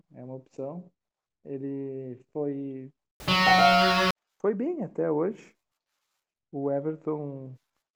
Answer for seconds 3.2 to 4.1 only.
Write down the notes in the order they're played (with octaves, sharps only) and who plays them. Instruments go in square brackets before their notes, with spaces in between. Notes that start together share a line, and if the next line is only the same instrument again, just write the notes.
[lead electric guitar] F#3
[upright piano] F#5
F5